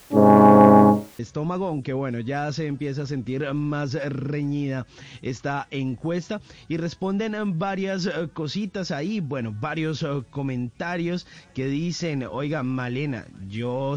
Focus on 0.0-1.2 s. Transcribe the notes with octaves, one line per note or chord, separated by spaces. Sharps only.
G#2 C3 C#4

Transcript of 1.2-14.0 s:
estómago, aunque bueno, ya se empieza a sentir más reñida esta encuesta. Y responden eh, varias eh, cositas ahí, bueno, varios comentarios que dicen, oiga, Malena, yo